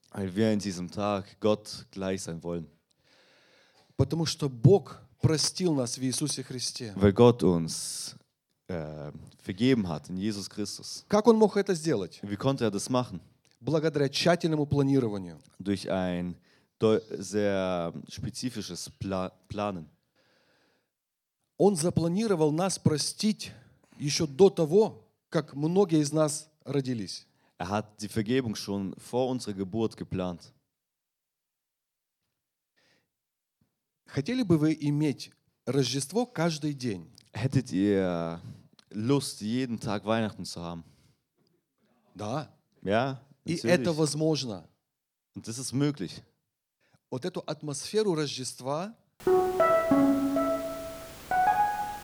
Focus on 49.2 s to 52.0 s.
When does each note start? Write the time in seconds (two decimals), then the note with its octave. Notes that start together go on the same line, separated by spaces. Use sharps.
49.27 F#4
49.60 E5
49.91 C#4
50.36 E5
51.31 F#5
51.47 G#5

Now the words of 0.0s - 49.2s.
Weil wir in diesem Tag Gott gleich sein wollen. Потому что Бог простил нас в Иисусе Христе. Weil Gott uns äh, vergeben hat in Jesus Christus. Как Он мог это сделать? Wie konnte er das machen? Благодаря тщательному планированию. Durch ein deu- sehr spezifisches Pla Planen. Он запланировал нас простить еще до того, как многие из нас родились. Er hat die Vergebung schon vor unserer Geburt geplant. Хотели бы вы иметь Рождество каждый день? Hättet ihr Lust, jeden Tag Weihnachten zu haben? Да. Ja, И natürlich. это возможно. Und das ist möglich. Вот эту атмосферу Рождества